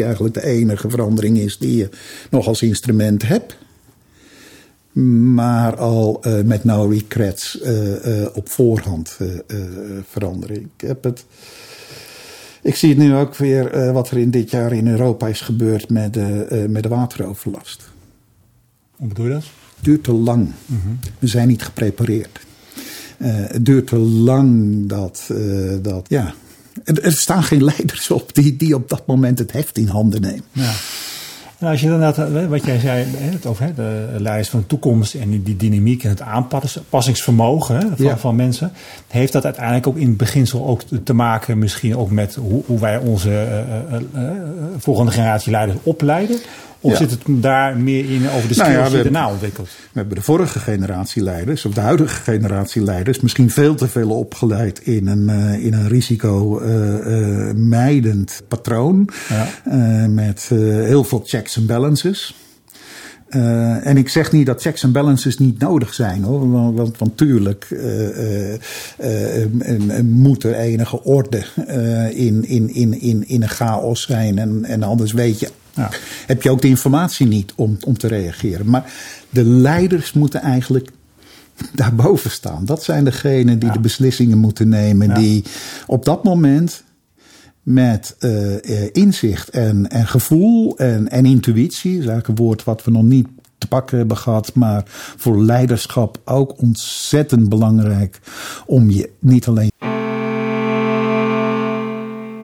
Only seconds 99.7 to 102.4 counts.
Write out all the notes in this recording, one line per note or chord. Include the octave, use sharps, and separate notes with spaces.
C3 A3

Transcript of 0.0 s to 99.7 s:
eigenlijk de enige verandering is die je nog als instrument hebt. Maar al uh, met no regrets uh, op voorhand veranderen. Ik heb het. Ik zie het nu ook weer wat er in dit jaar in Europa is gebeurd met de, met de wateroverlast. Hoe bedoel je dat? Het duurt te lang. We zijn niet geprepareerd. Uh, het duurt te lang dat, uh, dat ja. Er, er, staan geen leiders op die, die op dat moment het heft in handen nemen. Ja. Nou, als je dan dat, wat jij zei, het over de leiders van de toekomst en die dynamiek en het aanpassingsvermogen van, ja. van mensen, heeft dat uiteindelijk ook in het beginsel ook te maken, misschien ook met hoe, hoe wij onze uh, volgende generatie leiders opleiden? Of ja. zit het daar meer in over de skills nou ja, die ontwikkeld? We hebben de vorige generatie leiders, of de huidige generatie leiders, misschien veel te veel opgeleid in een, uh, in een risico-mijdend uh, uh, patroon. Ja. met heel veel checks en balances. Uh, en ik zeg niet dat checks en balances niet nodig zijn hoor. Want, want, want tuurlijk uh, uh, moet er enige orde in, in, in, in, in een chaos zijn. En, en anders weet je ja. Heb je ook de informatie niet om, om te reageren. Maar de leiders moeten eigenlijk daarboven staan. Dat zijn degenen die ja. de beslissingen moeten nemen. Ja. Die op dat moment met uh, inzicht en, en gevoel en, en intuïtie, is eigenlijk een woord wat we nog niet te pakken hebben gehad, maar voor leiderschap ook ontzettend belangrijk om je niet alleen